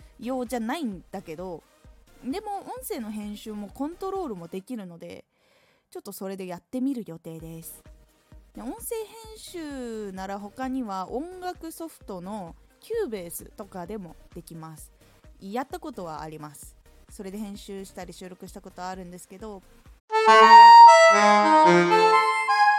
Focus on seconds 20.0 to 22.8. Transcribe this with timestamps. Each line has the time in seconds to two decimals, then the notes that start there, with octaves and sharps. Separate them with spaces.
20.12 A4
20.27 A3
20.42 A#5
20.88 E5
21.13 G#3
21.44 D#4
21.65 F3
21.90 A4
22.12 C6
22.49 G#5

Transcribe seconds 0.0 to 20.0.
用じゃないんだけどでも音声の編集もコントロールもできるのでちょっとそれでやってみる予定です。音声編集なら他には音楽ソフトの Cubase とかでもできます。やったことはあります。それで編集したり収録したことはあるんですけど